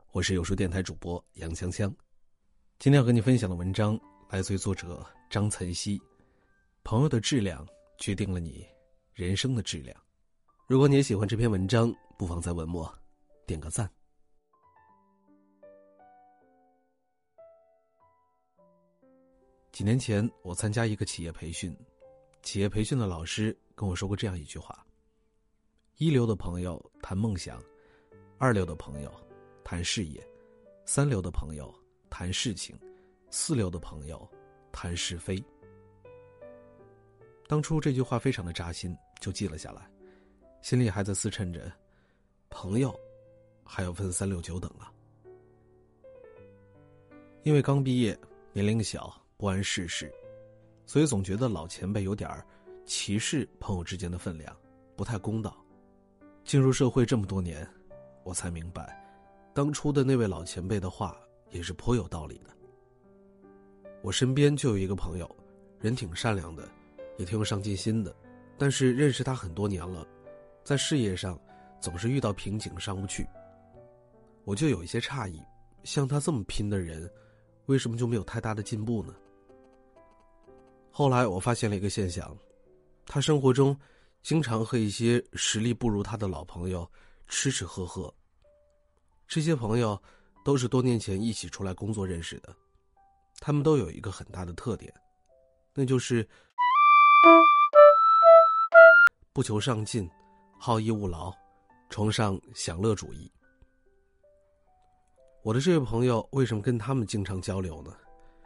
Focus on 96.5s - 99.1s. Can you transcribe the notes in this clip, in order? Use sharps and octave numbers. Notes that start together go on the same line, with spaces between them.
B5
C6
D6
E4
D5 E6
E5
E5 F6